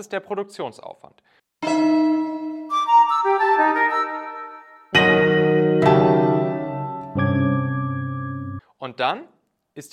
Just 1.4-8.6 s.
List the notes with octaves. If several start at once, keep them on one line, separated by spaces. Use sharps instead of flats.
D#4 E5
D6
A#5
E6
G4
A5
D#4
A#4
E6
D#3 F#3 F#4 D#5 A#6 D#7 F#7
C#3 G4 E5 A5
G2 C3 C4 C#4 D6 G#6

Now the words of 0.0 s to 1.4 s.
ist der Produktionsaufwand.